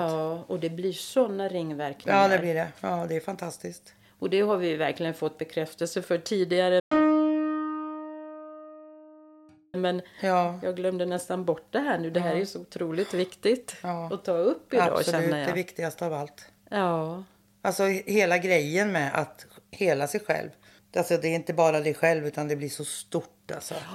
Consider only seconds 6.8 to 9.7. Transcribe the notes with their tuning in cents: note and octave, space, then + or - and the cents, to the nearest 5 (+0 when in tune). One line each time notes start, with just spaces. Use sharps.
D#4 -15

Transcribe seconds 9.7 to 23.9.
Men Ja. jag glömde nästan bort det här nu. Det här är ju så otroligt viktigt Ja. att ta upp idag Absolut, känner jag. det viktigaste av allt. Ja. Alltså hela grejen med att hela sig själv. Alltså det är inte bara dig själv utan det blir så stort alltså.